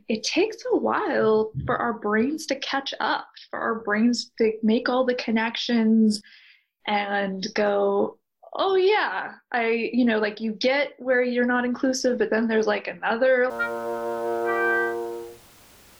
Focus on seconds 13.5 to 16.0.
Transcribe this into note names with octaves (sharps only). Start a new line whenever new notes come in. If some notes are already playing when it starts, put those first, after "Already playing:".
Already playing: A#2
A#4
G4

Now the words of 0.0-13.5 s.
it takes a while for our brains to catch up for our brains to make all the connections and go oh yeah i you know like you get where you're not inclusive but then there's like another